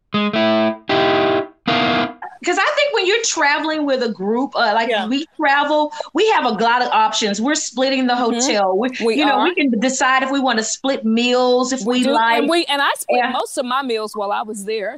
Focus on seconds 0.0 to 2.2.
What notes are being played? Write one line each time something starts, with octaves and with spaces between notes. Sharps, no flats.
G#3
A3 E4
D#4 E4 G4
B3 D#4 E4 A#4 F5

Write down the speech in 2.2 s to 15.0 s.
because I think when you're traveling with a group, uh, like yeah. we travel, we have a lot of options. We're splitting the mm-hmm. hotel. Mm-hmm. We, we, you know, we can decide if we want to split meals if we, we like. And we and I split yeah. most of my meals while I was there.